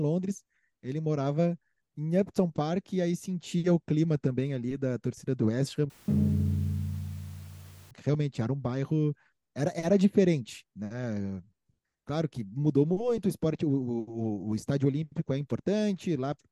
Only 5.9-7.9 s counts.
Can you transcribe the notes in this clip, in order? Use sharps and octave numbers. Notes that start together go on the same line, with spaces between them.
F#2 D3 G#3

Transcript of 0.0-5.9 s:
Londres, ele morava em Upton Park e aí sentia o clima também ali da torcida do West Ham,